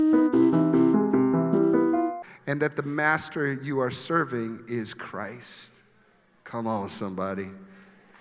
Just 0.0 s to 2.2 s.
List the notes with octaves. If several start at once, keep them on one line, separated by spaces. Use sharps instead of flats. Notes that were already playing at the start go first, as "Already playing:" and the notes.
Already playing: D#4
B3
C3 E4
E3 D#4
C3 E4
G#3
C3
E3
G3 E4 F4
B3
F4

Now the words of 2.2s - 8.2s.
and that the master you are serving is Christ. Come on, somebody.